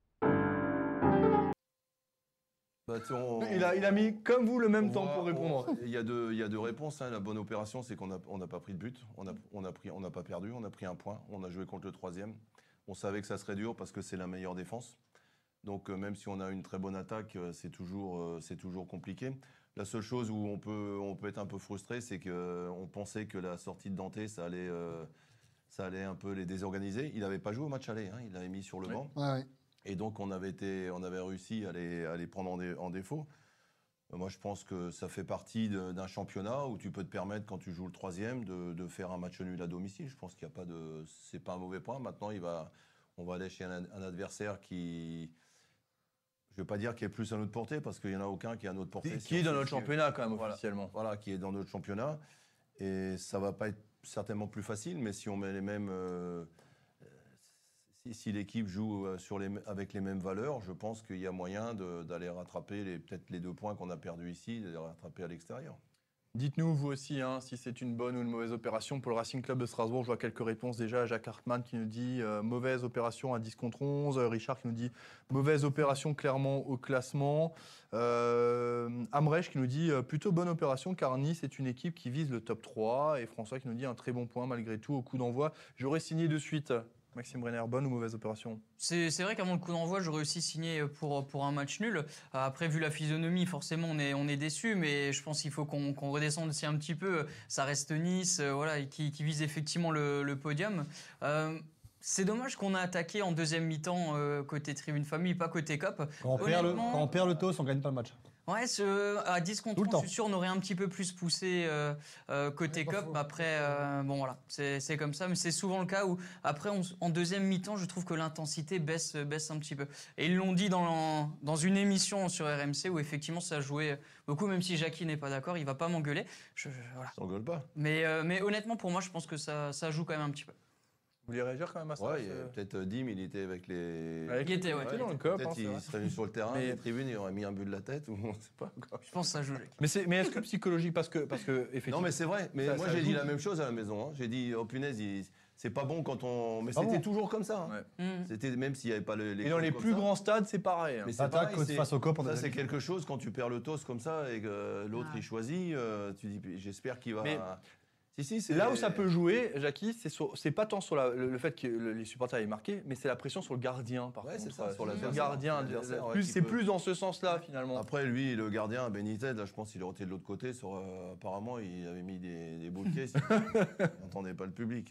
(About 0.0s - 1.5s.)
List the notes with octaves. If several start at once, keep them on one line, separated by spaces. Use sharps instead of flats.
A1 G2 D3 A4
F2 D3 G3 G#4
G4
A4
G#4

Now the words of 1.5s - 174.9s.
Bah, on- il, a, il a mis, comme vous, le même on temps pour répondre. on- Il y, a deux, il y a deux réponses. hein. La bonne opération, c'est qu'on n'a on n'a pas pris de but. On n'a on a pris- on n'a pas perdu. On a pris un point. On a joué contre le troisième. On savait que ça serait dur parce que c'est la meilleure défense. Donc, euh, même si on a une très bonne attaque, euh, c'est toujours, euh, c'est toujours compliqué. La seule chose où on peut, on peut être un peu frustré, c'est qu'on pensait que la sortie de Dante, ça allait, euh, ça allait un peu les désorganiser. Il n'avait pas joué au match aller. hein. Il l'avait mis sur le Oui. banc. Ouais, ouais. Et donc, on avait, été, on avait réussi à les, à les prendre en, dé- en défaut. Moi, je pense que ça fait partie d'un championnat où tu peux te permettre, quand tu joues le troisième, de, de faire un match nul à domicile. Je pense qu'il n'y a pas de. C'est pas un mauvais point. Maintenant, il va, on va aller chez un, un adversaire qui. Je ne veux pas dire qui est plus à notre portée, parce qu'il n'y en a aucun qui est à notre portée. Qui, Si est dans notre championnat, quand même, Voilà. officiellement. Voilà, qui est dans notre championnat. Et ça va pas être certainement plus facile, mais si on met les mêmes. euh, si si l'équipe joue euh, sur les, m- avec les mêmes valeurs, je pense qu'il y a moyen d'aller rattraper peut-être les deux points qu'on a perdus ici, de les rattraper à l'extérieur. Dites-nous, vous aussi, hein, si c'est une bonne ou une mauvaise opération pour le Racing Club de Strasbourg. Je vois quelques réponses déjà. Jacques Hartmann qui nous dit euh, mauvaise opération à 10 contre 11. Euh, Richard qui nous dit mauvaise opération clairement au classement. Euh, Amrech qui nous dit euh, plutôt bonne opération car Nice est une équipe qui vise le top 3. Et François qui nous dit un très bon point malgré tout au coup d'envoi. J'aurais signé de suite. Maxime Brenner, bonne ou mauvaise opération C'est vrai qu'avant le coup d'envoi, j'aurais aussi signé pour, pour un match nul. Euh, Après, vu la physionomie, forcément, on est, on est déçu, mais je pense qu'il faut qu'on redescende aussi un petit peu. Ça reste Nice, euh, voilà, qui, qui vise effectivement le, le podium. Euh, c'est dommage qu'on a attaqué en deuxième mi-temps euh, côté tribune famille, pas côté cop. Quand on, perd le, Honnêtement- quand on perd le toss, on gagne pas le match. Ouais, ce, à 10 contre Tout le 11, temps. je suis sûr, on aurait un petit peu plus poussé euh, euh, côté cop. Après, euh, bon voilà, c'est c'est comme ça, mais c'est souvent le cas où, après, on en deuxième mi-temps, je trouve que l'intensité baisse, baisse un petit peu. Et ils l'ont dit dans, dans une émission sur RMC où effectivement ça jouait beaucoup, même si Jackie n'est pas d'accord, il va pas m'engueuler. Je- je- voilà. Ça n'engueule pas. mais, euh, mais honnêtement, pour moi, je pense que ça, ça joue quand même un petit peu. Vous voulez réagir quand même à ça Ouais, il y a ce- peut-être euh, Dim, il était avec les. Avec- Il était, ouais. il était dans le cop, hein, Peut-être c'est il serait venu sur le terrain, Mais- les tribunes, il aurait mis un but de la tête, ou on sait pas. quoi. Je pense que ça joue. Mais, c'est- mais est-ce que psychologique Parce que, parce que effectivement. Non, mais c'est vrai. Mais Ça- moi, ça j'ai dit la même chose à la maison. hein. J'ai dit, oh punaise, il- c'est pas bon quand on. Mais c'était bon toujours comme ça. hein. Ouais. Mmh. C'était même s'il n'y avait pas le- les. Et dans les plus ça. grands stades, c'est pareil. hein. Mais c'est Attaque pareil, c'est- face au cop, Ça, c'est quelque chose quand tu perds le toss comme ça et que l'autre Ah. il choisit. euh, tu dis, j'espère qu'il va. Mais- si, si, c'est. Là où ça peut jouer, Jackie, c'est sur- c'est pas tant sur la- le, le fait que le- les supporters aient marqué, mais c'est la pression sur le gardien, par Ouais, contre. c'est ça, sur le l'adversaire. gardien. Ouais, Plus- c'est peut- plus dans ce sens-là, finalement. Après, lui, le gardien, Benitez, là, je pense qu'il aurait été de l'autre côté. Sur, euh, apparemment, il avait mis des, des boules de caisse. il n'entendait pas le public.